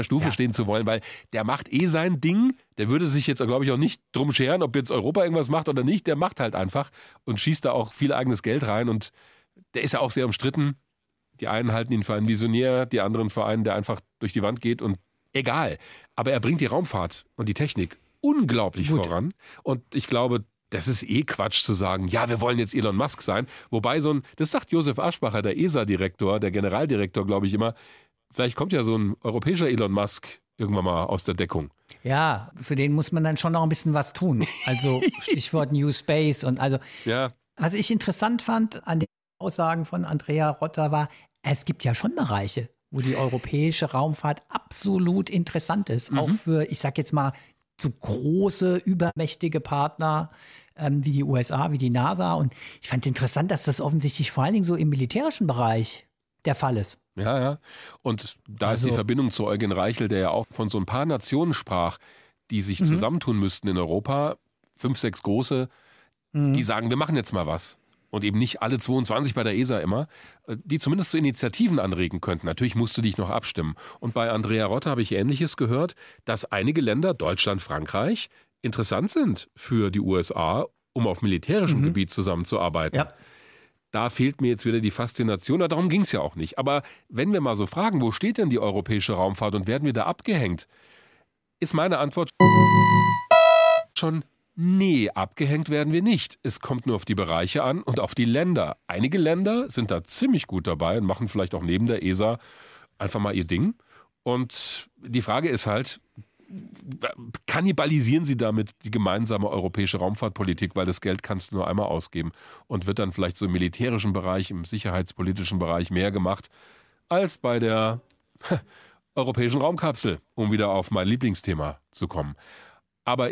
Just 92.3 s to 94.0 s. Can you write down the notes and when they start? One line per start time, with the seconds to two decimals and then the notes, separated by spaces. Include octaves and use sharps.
92.40 A2 D#3 F#3 B5
93.31 E5 F5 B5